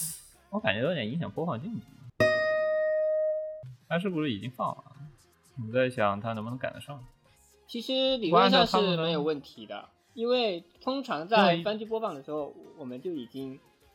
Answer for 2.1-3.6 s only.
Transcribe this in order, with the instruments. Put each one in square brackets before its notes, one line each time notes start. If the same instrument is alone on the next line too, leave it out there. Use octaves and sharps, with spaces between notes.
[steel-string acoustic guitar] D#5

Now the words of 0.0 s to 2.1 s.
我感觉有点影响播放进度。